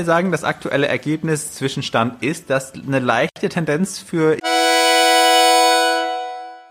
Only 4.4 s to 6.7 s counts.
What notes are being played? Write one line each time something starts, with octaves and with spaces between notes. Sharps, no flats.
E4 B4 F#5